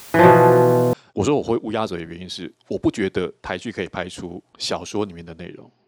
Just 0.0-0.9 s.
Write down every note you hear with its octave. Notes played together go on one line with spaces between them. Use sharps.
B2 E3 F3